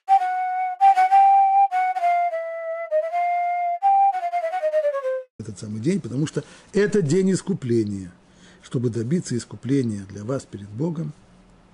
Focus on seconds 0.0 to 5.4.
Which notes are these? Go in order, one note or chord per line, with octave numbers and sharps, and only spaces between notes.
G5
F#5
G5
F#5
G5
F#5
F#5
F5
E5
D#5
E5
F5
G5
F#5
F5
F5
E5
F#5
D#5
D#5
D5
C#5
C5